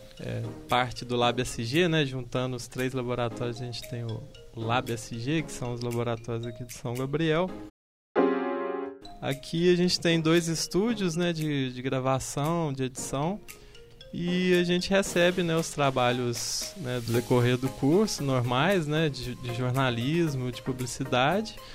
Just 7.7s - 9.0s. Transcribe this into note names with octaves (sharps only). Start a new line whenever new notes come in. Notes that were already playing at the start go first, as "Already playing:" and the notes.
F#3 C4 C#4 F4 G4 G#4